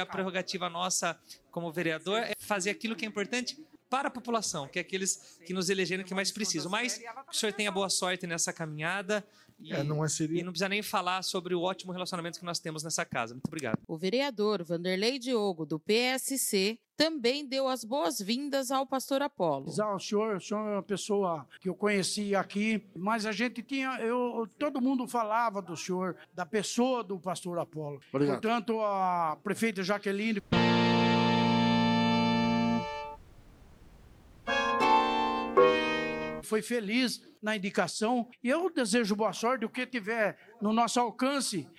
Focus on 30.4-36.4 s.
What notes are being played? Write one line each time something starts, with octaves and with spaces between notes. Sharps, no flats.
A#2 F3 A#3 A4 D5
A#3 C4 C5 C#5 G#5
D4 F#4 A4 G5 A5
D#3 D#4 G4 B4 D#5 G#5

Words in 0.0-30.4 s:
a prerrogativa nossa como vereador é fazer aquilo que é importante para a população, que é aqueles que nos elegeram que mais precisam. Mas que o senhor tenha boa sorte nessa caminhada. E, é, não é seria... e não precisa nem falar sobre o ótimo relacionamento que nós temos nessa casa. Muito obrigado. O vereador Vanderlei Diogo, do PSC, também deu as boas-vindas ao pastor Apolo. O senhor, o senhor é uma pessoa que eu conheci aqui, mas a gente tinha, eu, todo mundo falava do senhor, da pessoa do pastor Apolo. Obrigado. Portanto, a prefeita Jaqueline